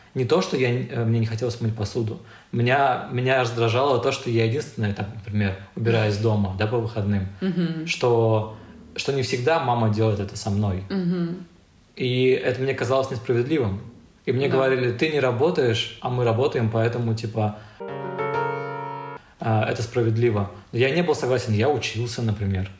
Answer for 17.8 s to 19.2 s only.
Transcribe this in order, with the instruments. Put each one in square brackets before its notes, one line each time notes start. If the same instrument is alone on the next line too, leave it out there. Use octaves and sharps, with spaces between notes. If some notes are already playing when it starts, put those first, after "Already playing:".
Already playing: [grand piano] G3 [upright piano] A#4
[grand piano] C#3
F#3
[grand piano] C#3 [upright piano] A4
[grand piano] C#3 [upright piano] A#4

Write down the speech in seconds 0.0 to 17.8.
Не то, что я, э, мне не хотелось мыть посуду. Меня, меня раздражало то, что я единственная, так, например, убираюсь дома, да, по выходным. Угу. Что, что не всегда мама делает это со мной. Угу. И это мне казалось несправедливым. И мне да. говорили, ты не работаешь, а мы работаем, поэтому, типа,